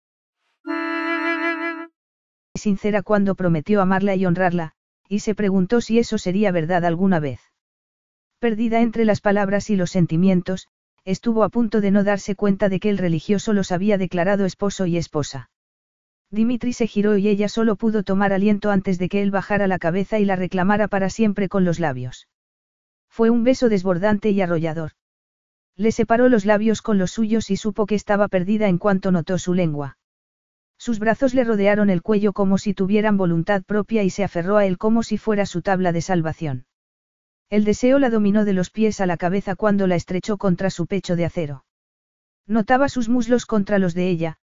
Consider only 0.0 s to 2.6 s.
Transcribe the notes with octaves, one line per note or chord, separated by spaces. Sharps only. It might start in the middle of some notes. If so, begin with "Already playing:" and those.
D4 E4 F6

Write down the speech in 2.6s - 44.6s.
sincera cuando prometió amarla y honrarla, y se preguntó si eso sería verdad alguna vez. Perdida entre las palabras y los sentimientos, estuvo a punto de no darse cuenta de que el religioso los había declarado esposo y esposa. Dimitri se giró y ella solo pudo tomar aliento antes de que él bajara la cabeza y la reclamara para siempre con los labios. Fue un beso desbordante y arrollador. Le separó los labios con los suyos y supo que estaba perdida en cuanto notó su lengua. Sus brazos le rodearon el cuello como si tuvieran voluntad propia y se aferró a él como si fuera su tabla de salvación. El deseo la dominó de los pies a la cabeza cuando la estrechó contra su pecho de acero. Notaba sus muslos contra los de ella,